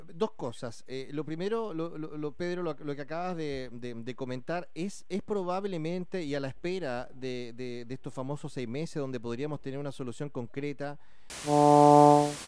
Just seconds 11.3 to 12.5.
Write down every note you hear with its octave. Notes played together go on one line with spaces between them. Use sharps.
D3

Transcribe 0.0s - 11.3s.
dos cosas. Eh, lo primero, lo, Pedro, lo, que acabas de, comentar, es, es probablemente, y a la espera de, estos famosos seis meses donde podríamos tener una solución concreta,